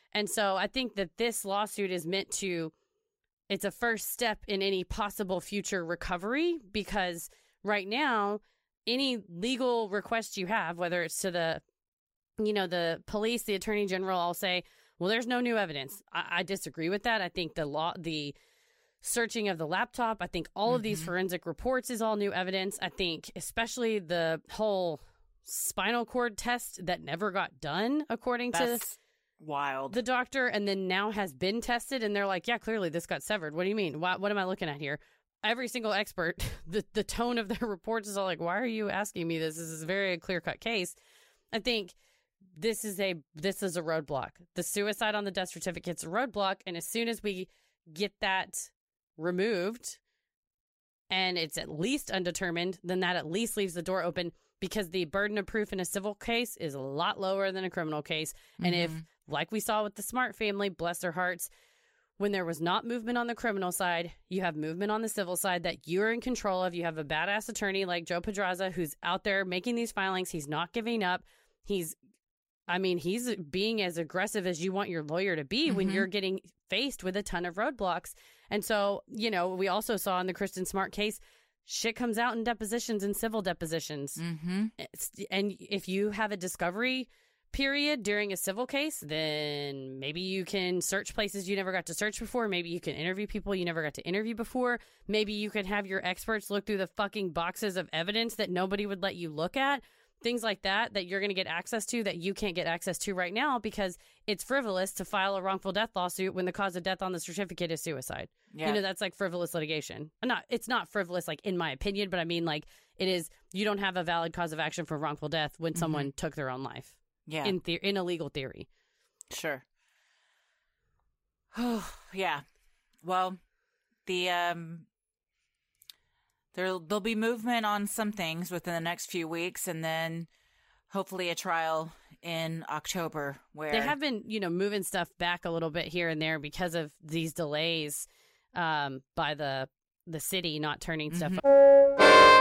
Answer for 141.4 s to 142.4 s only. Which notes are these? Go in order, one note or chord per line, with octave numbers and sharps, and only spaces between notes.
C#4
D#3 F#3 G#3 D4 C5